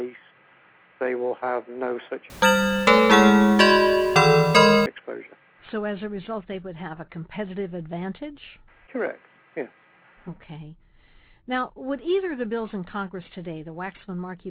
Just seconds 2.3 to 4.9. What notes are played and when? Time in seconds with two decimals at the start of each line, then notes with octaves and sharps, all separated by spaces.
2.42 G3 F6 A6 E7 F#7
2.87 A3 A4 B4 C#5 G#5
3.10 G#3 E4 G#4 F#5 F6
3.59 F#4 G#4 D5 D#5 B5 C6
4.16 D#3 E3 A4 D5 B5 E6
4.54 G#3 A#4 D#5 B5 C6 F6